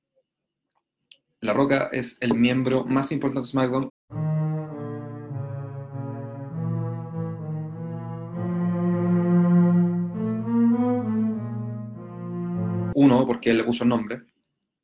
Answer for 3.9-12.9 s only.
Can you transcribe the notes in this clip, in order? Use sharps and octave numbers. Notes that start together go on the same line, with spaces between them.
A2 D#3
A#2 D3
A2 C#3
A#2 C#3
A#2 E3
A2 E3
D#3
A#2 E3
A2 F3
A2
A2
A#2 A3
A#3
A2 B3
A3
A#2 G#3
A#2 F3
A2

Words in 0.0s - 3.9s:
La Roca es el miembro más importante de SmackDown.